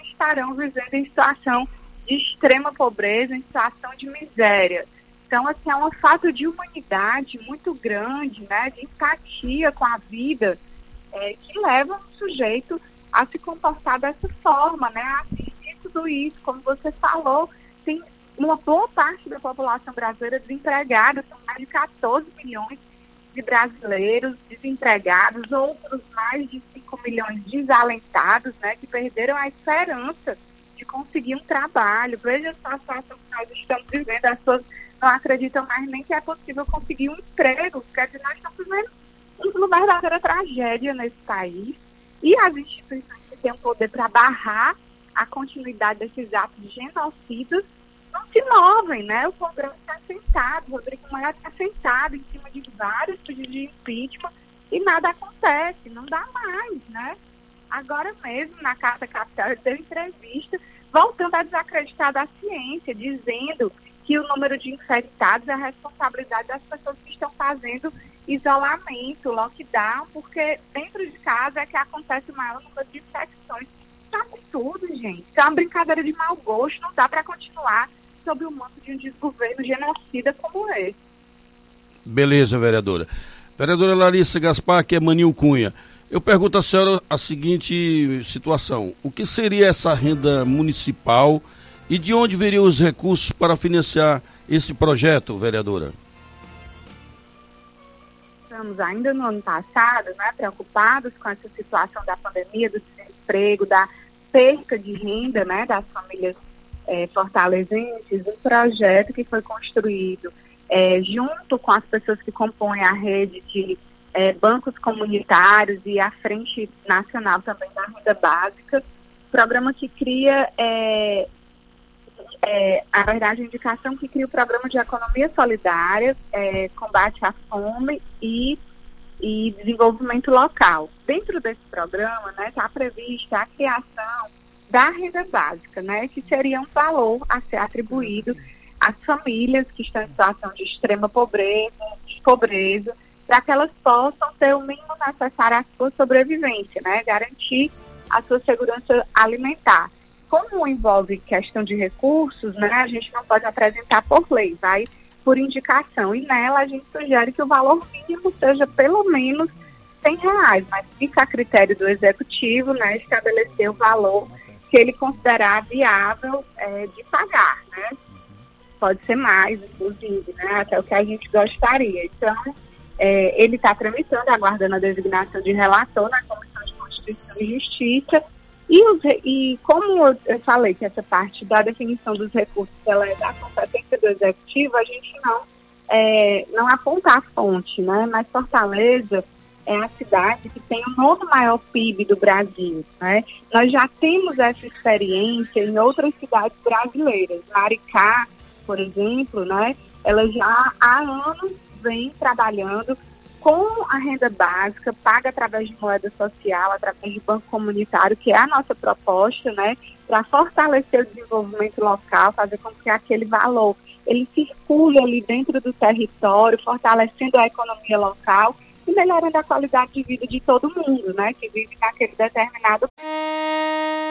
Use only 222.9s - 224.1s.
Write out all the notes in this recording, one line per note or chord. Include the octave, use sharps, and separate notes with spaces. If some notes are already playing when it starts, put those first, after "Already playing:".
D#4